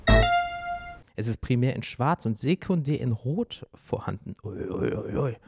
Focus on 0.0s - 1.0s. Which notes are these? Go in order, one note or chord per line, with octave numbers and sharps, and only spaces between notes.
G1 A2 E5 A#6
F5